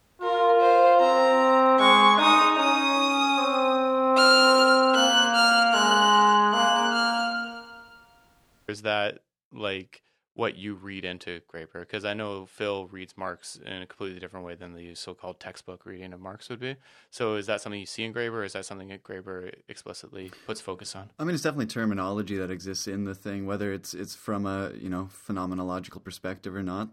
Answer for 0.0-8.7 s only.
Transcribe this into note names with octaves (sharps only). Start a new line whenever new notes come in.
F4 A#4
C5
C4 A#5
G#3 C#6
D#4 D#6
C#4 D#6
C4
F6
A#3 F#6
F6
G#3 F#6
A#3 F#6
F6